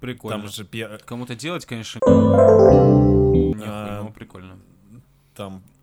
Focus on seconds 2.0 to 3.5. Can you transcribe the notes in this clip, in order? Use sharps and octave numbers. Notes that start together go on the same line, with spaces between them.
C5
G2 E3 A3 C4 B4 D5
F5
C5 E5
A4
G4
D2 C3 G3 D4 G4
E3 B3